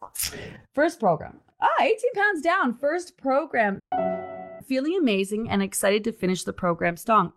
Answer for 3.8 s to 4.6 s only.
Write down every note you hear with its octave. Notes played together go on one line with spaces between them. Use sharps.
F#5
F#3 E5